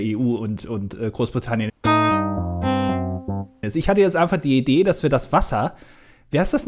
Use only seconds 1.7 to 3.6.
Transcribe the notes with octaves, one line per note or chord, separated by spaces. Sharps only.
A2 D#4
G2
F2
G2 C4
F#2
G2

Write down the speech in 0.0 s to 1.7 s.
EU und, und äh, Großbritannien